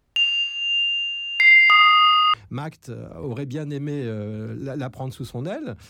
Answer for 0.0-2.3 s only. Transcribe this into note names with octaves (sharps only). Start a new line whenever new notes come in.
F7
C7
D#6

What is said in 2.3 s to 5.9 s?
Macht aurait bien aimé la, prendre sous son aile